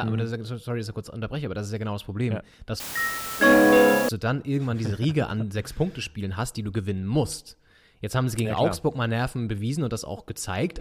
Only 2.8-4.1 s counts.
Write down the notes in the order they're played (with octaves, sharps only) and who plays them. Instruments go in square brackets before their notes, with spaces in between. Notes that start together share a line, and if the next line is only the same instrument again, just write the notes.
[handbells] E6 A#6
[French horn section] C#3 G#3 B3 [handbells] D#4 C#5 C#6 [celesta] G#6
[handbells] B4 C5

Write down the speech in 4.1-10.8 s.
du dann irgendwann diese Riege an Sechs-Punkte-Spielen hast, die du gewinnen musst. Jetzt haben sie gegen ja, Augsburg mal Nerven bewiesen und das auch gezeigt,